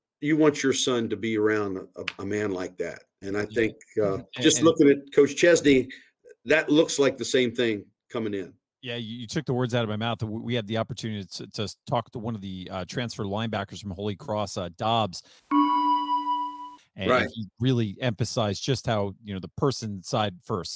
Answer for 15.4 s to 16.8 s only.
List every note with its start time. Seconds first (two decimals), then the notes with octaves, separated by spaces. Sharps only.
15.51 D4 B5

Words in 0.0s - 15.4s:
you want your son to be around a, a man like that. And I think uh, just looking at Coach Chesney, that looks like the same thing coming in. Yeah, you, you, took the words out of my mouth. We had the opportunity to, to talk to one of the uh, transfer linebackers from Holy Cross, uh, Dobbs,